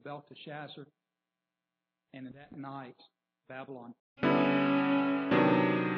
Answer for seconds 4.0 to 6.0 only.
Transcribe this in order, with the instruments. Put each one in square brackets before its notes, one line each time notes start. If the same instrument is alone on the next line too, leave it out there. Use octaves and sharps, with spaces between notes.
[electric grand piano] D3 G3 B3 E4 [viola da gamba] C#4
[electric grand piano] C3 D#3 F#3 B3 D4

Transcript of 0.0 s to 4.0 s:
Belteshazzar. And in that night, Babylon